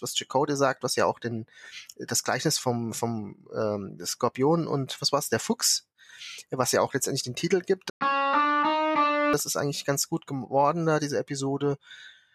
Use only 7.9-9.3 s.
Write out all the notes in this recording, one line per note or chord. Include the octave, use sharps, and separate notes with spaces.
C#4
D4
D#4
D4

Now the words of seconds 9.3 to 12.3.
Das ist eigentlich ganz gut geworden da diese Episode.